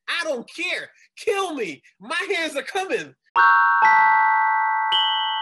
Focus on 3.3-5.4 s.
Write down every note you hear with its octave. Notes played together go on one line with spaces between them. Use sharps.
A#5 C#6 E6 F#6 G6
A5 B6
F#7 G7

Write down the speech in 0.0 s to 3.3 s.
I don't care. Kill me. My hands are coming.